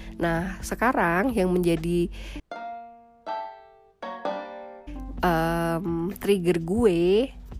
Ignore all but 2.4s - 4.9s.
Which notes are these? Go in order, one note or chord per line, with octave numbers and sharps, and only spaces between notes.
A#3 F5
G4 A4 E5
F#3 A#3 C#5
G3 A#3 C4 D4